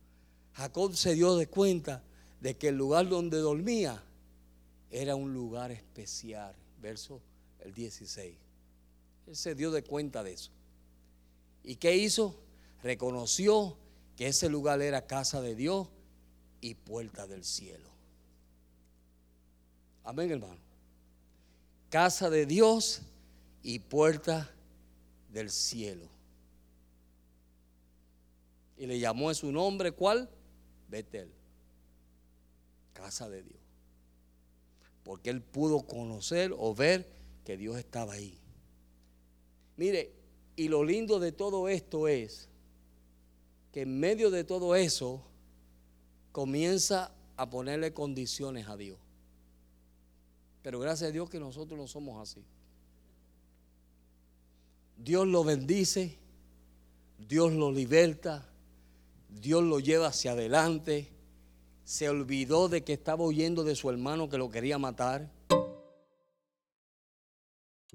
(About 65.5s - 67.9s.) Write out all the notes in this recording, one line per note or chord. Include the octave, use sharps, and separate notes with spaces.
D4 C5 B5